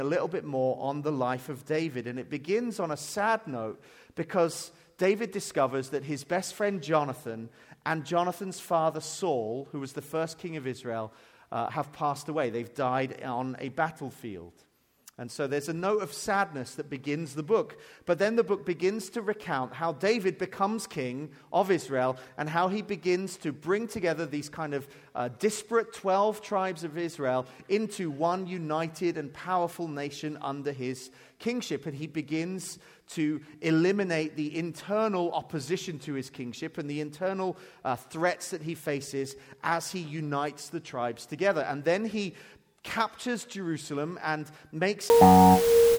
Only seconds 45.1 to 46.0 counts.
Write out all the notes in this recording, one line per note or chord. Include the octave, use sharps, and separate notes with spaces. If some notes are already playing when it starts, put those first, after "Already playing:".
Already playing: A#4
F#2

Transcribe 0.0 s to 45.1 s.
a little bit more on the life of David, and it begins on a sad note because David discovers that his best friend Jonathan and Jonathan's father Saul, who was the first king of Israel, uh, have passed away. They've died on a battlefield. And so there's a note of sadness that begins the book. But then the book begins to recount how David becomes king of Israel and how he begins to bring together these kind of uh, disparate 12 tribes of Israel into one united and powerful nation under his kingship. And he begins to eliminate the internal opposition to his kingship and the internal uh, threats that he faces as he unites the tribes together. And then he captures Jerusalem and makes